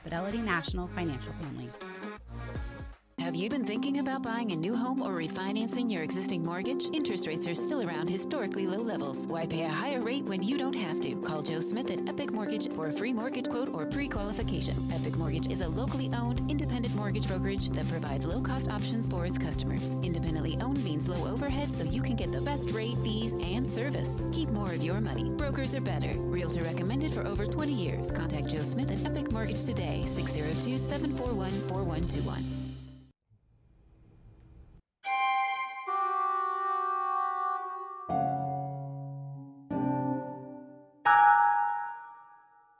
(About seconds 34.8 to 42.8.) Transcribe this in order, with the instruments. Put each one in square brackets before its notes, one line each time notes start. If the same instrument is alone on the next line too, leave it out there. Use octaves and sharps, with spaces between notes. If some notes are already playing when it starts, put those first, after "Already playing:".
[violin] G5 C6
[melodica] F#4 G4
[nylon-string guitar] C#3 F5 F#5
C3 D4
[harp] G#5 A#5 D6 E6 F#6 G#6